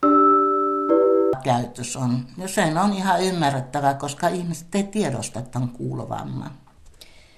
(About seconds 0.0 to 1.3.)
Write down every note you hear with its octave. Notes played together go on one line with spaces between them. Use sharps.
D4 G4 D5 E6
E4 G4 B4 D5